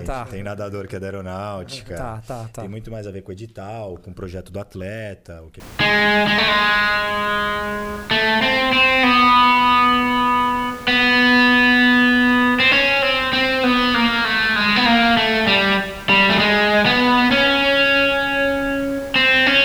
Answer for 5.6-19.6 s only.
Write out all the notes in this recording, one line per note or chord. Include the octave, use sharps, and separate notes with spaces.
G#3
G#3
A3
G#3
A3
C4
C4
B3
B3
C4
C#4
C4
C4
B3
A#3
A3
G#3
B3
A#3
A3
G3
G3
A3
G#3
B3
C#4
C4
C#4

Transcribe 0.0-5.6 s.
Tá. Tem nadador que é da aeronáutica. Tá, tá, tá. Tem muito mais a ver com o edital, com o projeto do atleta, o que